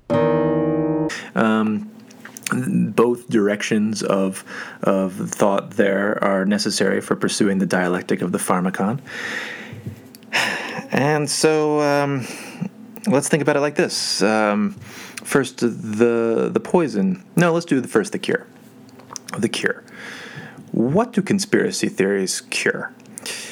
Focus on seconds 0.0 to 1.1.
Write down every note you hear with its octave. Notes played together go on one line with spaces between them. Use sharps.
E2 D#3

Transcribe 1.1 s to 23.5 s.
Um, both directions of of thought there are necessary for pursuing the dialectic of the pharmakon. And so, um, let's think about it like this. Um, first, the the poison. No, let's do the first the cure. The cure. What do conspiracy theories cure?